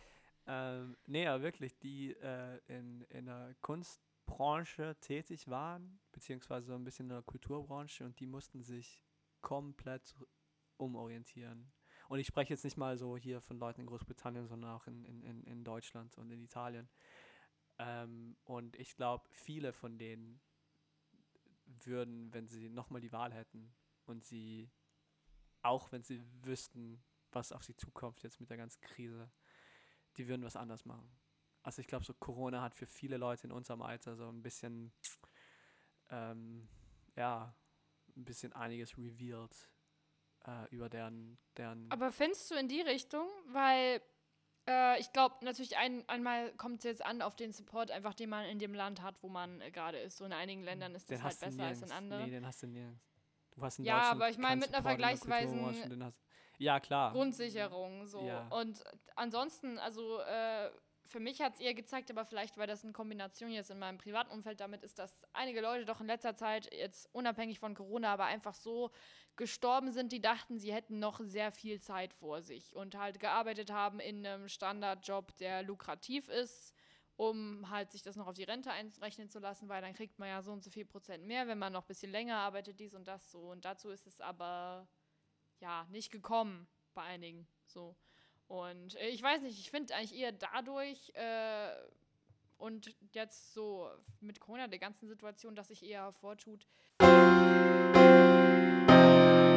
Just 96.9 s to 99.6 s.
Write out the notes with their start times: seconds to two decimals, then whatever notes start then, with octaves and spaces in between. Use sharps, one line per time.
97.00 F#3 C4 F4 C5
97.94 F#3 C4 F4 C5
98.88 C3 F3 C4 D#4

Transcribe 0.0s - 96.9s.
ähm, nee, ja, wirklich, die äh, in, in der Kunst Branche tätig waren, beziehungsweise so ein bisschen in der Kulturbranche und die mussten sich komplett umorientieren. Und ich spreche jetzt nicht mal so hier von Leuten in Großbritannien, sondern auch in, in, in Deutschland und in Italien. Ähm, und ich glaube, viele von denen würden, wenn sie nochmal die Wahl hätten und sie, auch wenn sie wüssten, was auf sie zukommt jetzt mit der ganzen Krise, die würden was anders machen. Also ich glaube, so Corona hat für viele Leute in unserem Alter so ein bisschen, ähm, ja, ein bisschen einiges revealed äh, über deren, deren. Aber findest du in die Richtung? Weil äh, ich glaube, natürlich ein, einmal kommt es jetzt an auf den Support, einfach den man in dem Land hat, wo man äh, gerade ist. So in einigen Ländern ist das halt besser als in anderen. Nee, den hast du nirgends. Du hast in ja, aber ich meine mit einer vergleichsweisen ja, klar. Grundsicherung. So. Ja. Und ansonsten, also äh, für mich hat es eher gezeigt, aber vielleicht, weil das in Kombination jetzt in meinem privaten Umfeld damit ist, dass einige Leute doch in letzter Zeit jetzt unabhängig von Corona, aber einfach so gestorben sind, die dachten, sie hätten noch sehr viel Zeit vor sich und halt gearbeitet haben in einem Standardjob, der lukrativ ist, um halt sich das noch auf die Rente einrechnen zu lassen, weil dann kriegt man ja so und so viel Prozent mehr, wenn man noch ein bisschen länger arbeitet, dies und das so. Und dazu ist es aber ja nicht gekommen bei einigen so. Und äh, ich weiß nicht, ich finde eigentlich eher dadurch äh, und jetzt so mit Corona der ganzen Situation, dass sich eher hervortut,